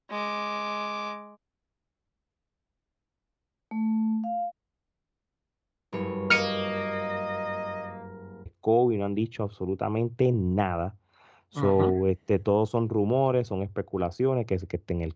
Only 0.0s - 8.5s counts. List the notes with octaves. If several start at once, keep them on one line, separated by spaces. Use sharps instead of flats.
G#3 D6
A3
F5
F#1 G2 C#5
A#3 D#5 F6 C#7 D#7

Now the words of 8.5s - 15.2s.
es COVID, no han dicho absolutamente nada. So, este, todos son rumores, son especulaciones, que, que esté en el